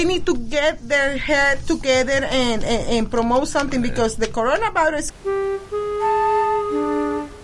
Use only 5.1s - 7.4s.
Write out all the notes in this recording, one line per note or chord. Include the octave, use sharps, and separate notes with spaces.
G4
G#4
A5
D4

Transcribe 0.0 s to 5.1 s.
need to get their head together and, and, and promote something because the coronavirus is